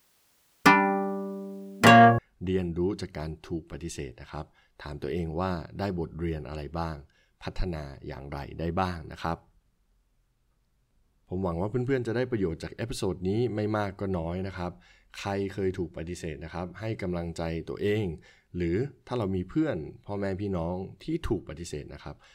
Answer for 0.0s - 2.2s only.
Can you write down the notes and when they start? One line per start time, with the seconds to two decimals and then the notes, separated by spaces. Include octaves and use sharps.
0.66 G3 D4
1.84 A#2 A#3 C#5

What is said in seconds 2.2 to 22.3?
เรียนรู้จากการถูกปฏิเสธนะครับถามตัวเองว่าได้บทเรียนอะไรบ้างพัฒนาอย่างไรได้บ้างนะครับ ผมหวังว่าเพื่อนๆจะได้ประโยชน์จาก episode นี้ไม่มากก็น้อยนะครับ ใครเคยถูกปฏิเสธนะครับ ให้กำลังใจตัวเองหรือถ้าเรามีเพื่อนพ่อแม่พี่น้องที่ถูกปฏิเสธนะครับ